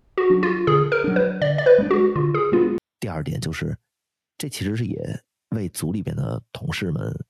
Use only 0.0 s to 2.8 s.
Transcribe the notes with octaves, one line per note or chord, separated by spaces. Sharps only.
F#4
F#3 D4
F4
D3 G#4
A#4
F#3 D4
B4
D3 D5
D5
B4
G#3 B3 D4
F#4
D3 F4
G#4
G#3 B3 D4 F4